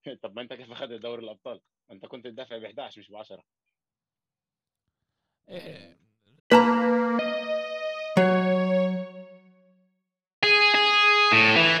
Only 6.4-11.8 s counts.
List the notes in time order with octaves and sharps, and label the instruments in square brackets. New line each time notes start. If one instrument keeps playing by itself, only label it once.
[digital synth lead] A#3 [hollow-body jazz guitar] B4 A5 A#5
[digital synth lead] D#5
[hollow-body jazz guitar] F#3 [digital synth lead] C#5
[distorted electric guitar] G#4
G#4
A2
E3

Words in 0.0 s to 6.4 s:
طب ما أنت كيف أخذت دوري الأبطال؟ أنت كنت تدافع ب 11 مش ب 10 إيه،